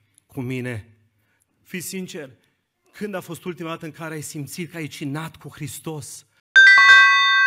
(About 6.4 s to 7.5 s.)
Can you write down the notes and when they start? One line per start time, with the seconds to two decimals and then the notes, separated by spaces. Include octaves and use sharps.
6.56 G6
6.67 B6
6.78 C#6
6.89 G6